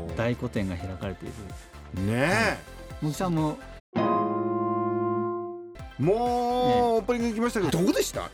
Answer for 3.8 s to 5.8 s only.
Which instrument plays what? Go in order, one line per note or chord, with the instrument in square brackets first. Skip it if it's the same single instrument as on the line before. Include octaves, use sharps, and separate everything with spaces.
[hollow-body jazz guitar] A2 G#3 D#5 [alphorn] F4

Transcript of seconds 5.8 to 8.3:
もう、ね、オープニング行きましたけど、どうでした？